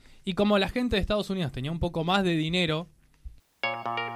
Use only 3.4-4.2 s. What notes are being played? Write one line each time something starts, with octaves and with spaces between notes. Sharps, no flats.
A#2 C#5
A#2
A#4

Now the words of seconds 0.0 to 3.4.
Y como la gente de Estados Unidos tenía un poco más de dinero,